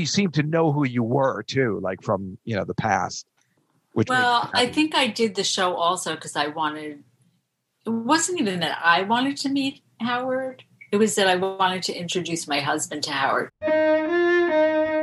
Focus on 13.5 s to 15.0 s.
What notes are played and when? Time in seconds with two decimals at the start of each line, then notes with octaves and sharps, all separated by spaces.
13.64 D#4
14.08 F4
14.51 D#4